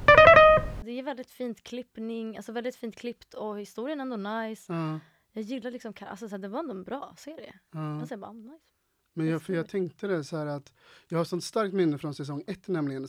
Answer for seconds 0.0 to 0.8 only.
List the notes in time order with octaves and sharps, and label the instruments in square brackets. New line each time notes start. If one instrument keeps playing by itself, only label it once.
[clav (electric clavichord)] D5
D#5
E5
D#5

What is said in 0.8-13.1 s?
det är väldigt fint klippning, alltså väldigt fint klippt och historien är ändå nice. Ja, Jag gillar liksom, alltså så här, det var ändå en bra serie. ja. Jag säger bara, nice. Men jag, för jag tänkte det så här att jag har sånt starkt minne från säsong ett nämligen